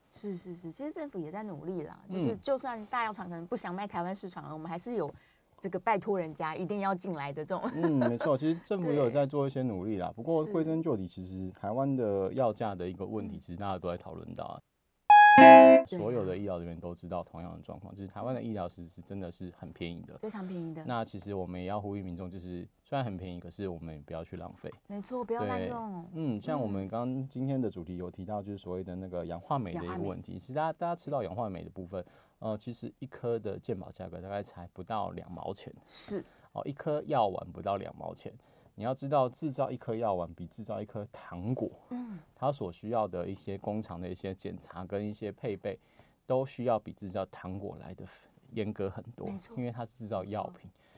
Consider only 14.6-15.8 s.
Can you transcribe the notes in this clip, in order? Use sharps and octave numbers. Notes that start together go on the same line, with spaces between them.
G#5
C4 E4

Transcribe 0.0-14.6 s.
是是是，其实政府也在努力啦。就是就算大药厂可能不想卖台湾市场了，我们还是有。这个拜托人家一定要进来的这种，嗯，没错， 其实政府也有在做一些努力啦。不过归根究底，其实台湾的药价的一个问题，其实大家都在讨论到啊。